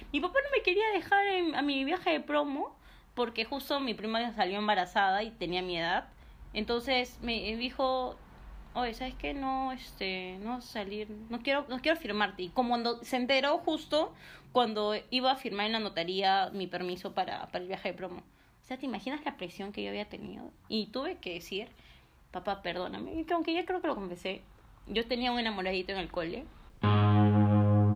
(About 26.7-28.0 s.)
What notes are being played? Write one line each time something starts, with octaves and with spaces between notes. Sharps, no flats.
G#2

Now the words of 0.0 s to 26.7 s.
Mi papá no me quería dejar en- a mi viaje de promo porque justo mi prima salió embarazada y tenía mi edad. Entonces me dijo, oye, ¿sabes qué? No, este, no salir, no quiero, no quiero firmarte. Y como cuando se enteró justo cuando iba a firmar en la notaría mi permiso para, para el viaje de promo. O sea, ¿te imaginas la presión que yo había tenido? Y tuve que decir, papá, perdóname. Que aunque ya creo que lo confesé, yo tenía un enamoradito en el cole